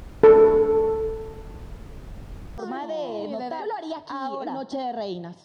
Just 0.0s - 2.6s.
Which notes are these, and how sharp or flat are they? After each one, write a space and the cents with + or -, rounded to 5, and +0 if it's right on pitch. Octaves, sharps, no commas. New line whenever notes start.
A4 +5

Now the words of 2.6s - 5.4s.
forma de notar. Yo lo haría aquí Ahora, Noche de Reinas.